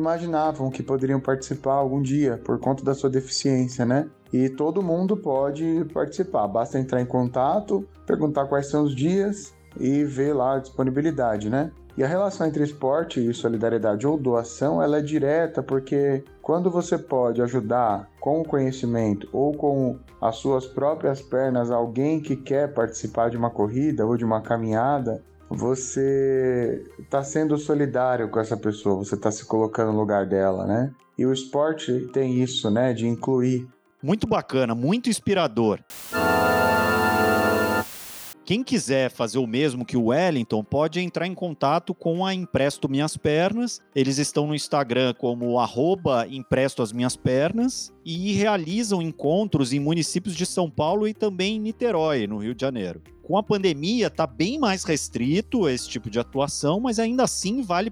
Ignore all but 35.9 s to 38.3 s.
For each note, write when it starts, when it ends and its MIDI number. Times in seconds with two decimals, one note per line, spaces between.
36.13 37.80 41
36.13 37.80 44
36.13 37.80 57
36.13 37.80 59
36.13 37.80 81
36.13 37.80 89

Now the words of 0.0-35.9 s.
imaginavam que poderiam participar algum dia por conta da sua deficiência, né? E todo mundo pode participar, basta entrar em contato, perguntar quais são os dias e ver lá a disponibilidade, né? E a relação entre esporte e solidariedade ou doação, ela é direta porque quando você pode ajudar com o conhecimento ou com as suas próprias pernas alguém que quer participar de uma corrida ou de uma caminhada, você está sendo solidário com essa pessoa, você está se colocando no lugar dela, né? E o esporte tem isso, né, de incluir. Muito bacana, muito inspirador.